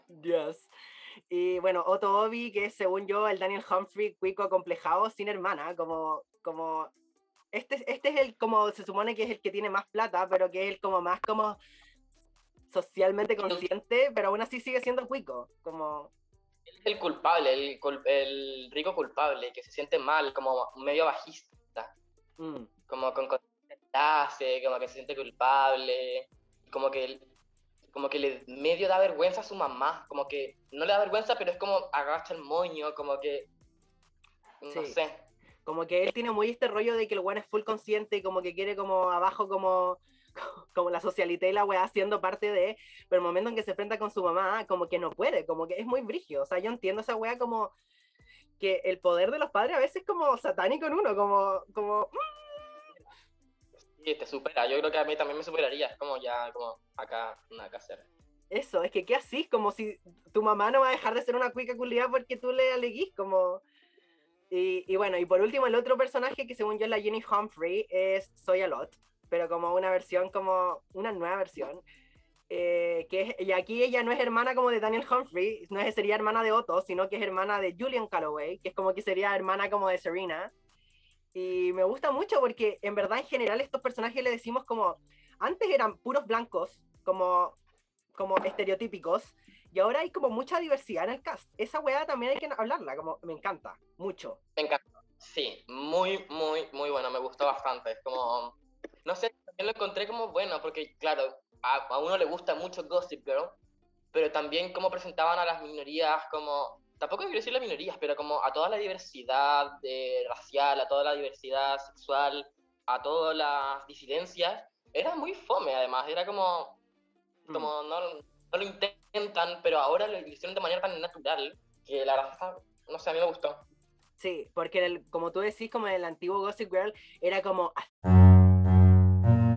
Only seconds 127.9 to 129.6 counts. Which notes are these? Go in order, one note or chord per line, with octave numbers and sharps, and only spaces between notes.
F#2
F#2
A#2